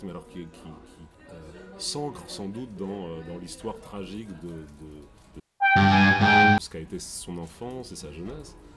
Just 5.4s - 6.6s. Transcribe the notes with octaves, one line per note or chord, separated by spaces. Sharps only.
G5
G2
G#5
G#2 G5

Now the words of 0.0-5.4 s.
mais alors qui, qui, s'ancre sans doute dans, dans l'histoire tragique de,